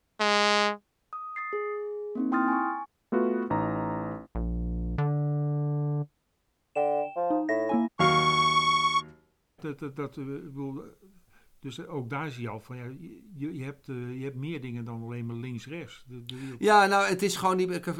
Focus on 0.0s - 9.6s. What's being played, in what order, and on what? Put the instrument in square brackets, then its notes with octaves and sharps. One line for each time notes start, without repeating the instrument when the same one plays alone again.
[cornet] G#3
[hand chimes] D#6
D#6 A6 C7
G#4
A#3 C4 D#4
E4 G5 C6 D#6 F6 A6
G#5 C#6
[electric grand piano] A3 B3 F4 F#4 B4
A1 D#4 A#5
[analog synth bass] A#1
D3
[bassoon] D3 [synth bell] G5 E7
[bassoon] F3
[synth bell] D#4
[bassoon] A2 [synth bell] E5 A#6
[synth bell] A#3 E4 G#5
[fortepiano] D#2 F#3 F5 [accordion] C#6